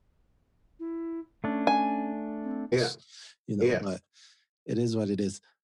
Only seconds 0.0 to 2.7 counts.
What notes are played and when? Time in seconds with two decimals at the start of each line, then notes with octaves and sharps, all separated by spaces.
0.80 E4
1.44 A3 C#4 D4
1.67 G#5
2.44 C4